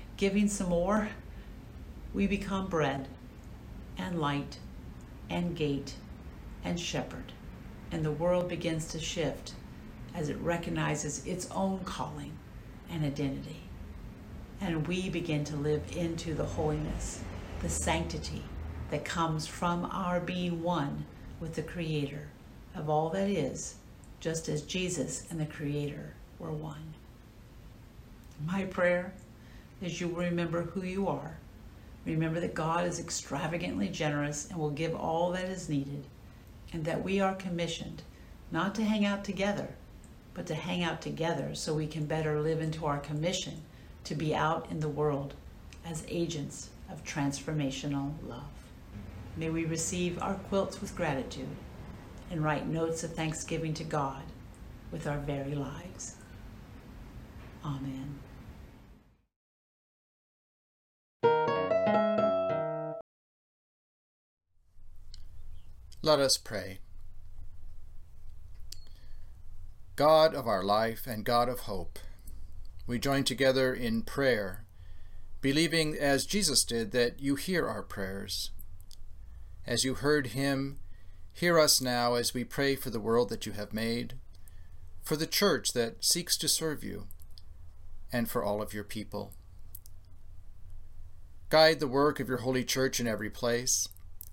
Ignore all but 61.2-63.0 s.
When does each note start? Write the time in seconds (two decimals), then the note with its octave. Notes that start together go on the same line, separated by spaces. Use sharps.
61.23 D#3 A#4
61.48 C#5
61.55 F#2
61.70 E5
61.86 G#3
61.94 E5
62.18 F#2 E5
62.49 D#3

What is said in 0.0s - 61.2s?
giving some more, we become bread and light and gate and shepherd. And the world begins to shift as it recognizes its own calling and identity. And we begin to live into the holiness, the sanctity that comes from our being one with the Creator of all that is just as Jesus and the Creator were one. My prayer is you will remember who you are. Remember that God is extravagantly generous and will give all that is needed, and that we are commissioned not to hang out together, but to hang out together so we can better live into our commission to be out in the world as agents of transformational love. May we receive our quilts with gratitude and write notes of thanksgiving to God with our very lives. Amen.